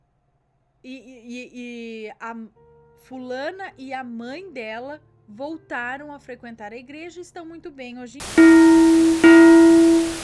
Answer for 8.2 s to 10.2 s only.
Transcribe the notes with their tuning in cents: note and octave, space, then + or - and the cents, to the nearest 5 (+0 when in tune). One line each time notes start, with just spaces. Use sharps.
E4 -10
E4 +10